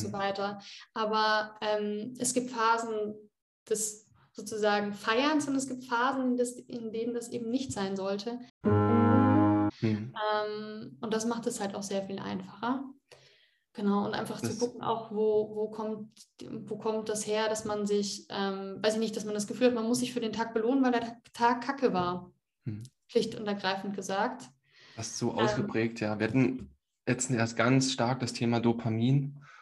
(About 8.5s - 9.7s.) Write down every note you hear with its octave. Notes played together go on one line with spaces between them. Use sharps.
G#2 G#3
A#3
C4
D#4